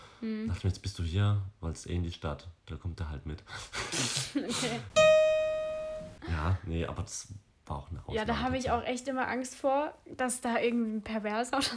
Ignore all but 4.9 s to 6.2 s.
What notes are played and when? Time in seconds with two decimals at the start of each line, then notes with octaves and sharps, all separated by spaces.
4.96 D#5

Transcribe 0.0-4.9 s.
Mhm. Da dachte ich mir, jetzt bist du hier, wolltest eh in die Stadt. Da kommt er halt mit. Okay.